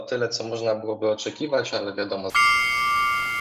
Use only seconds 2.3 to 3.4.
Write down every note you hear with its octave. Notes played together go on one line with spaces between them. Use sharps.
D6 F6 C7 C#7 F7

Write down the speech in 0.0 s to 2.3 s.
tyle, co można byłoby oczekiwać, ale wiadomo,